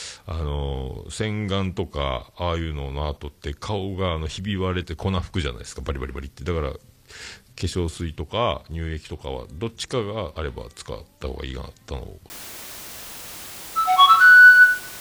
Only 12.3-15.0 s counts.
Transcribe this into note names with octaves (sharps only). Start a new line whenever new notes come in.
E6
F#5
C#6
E6
F#6